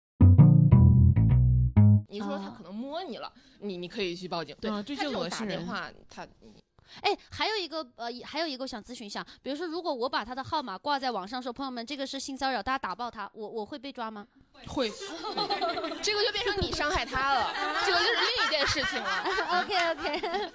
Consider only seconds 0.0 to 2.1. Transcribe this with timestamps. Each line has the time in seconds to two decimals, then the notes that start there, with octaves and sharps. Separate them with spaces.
0.21 F#2 B3
0.38 A#2 D3 F3
0.71 F1 E2 B2 G3
1.16 A1
1.31 B1
1.77 G#2